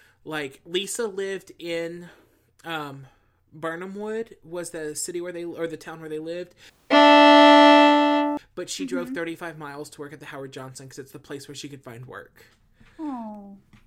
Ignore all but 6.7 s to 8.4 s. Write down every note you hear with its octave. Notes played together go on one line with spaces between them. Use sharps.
D4 E5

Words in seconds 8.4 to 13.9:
but she drove 35 miles to work at the Howard Johnson cuz it's the place where she could find work. Oh.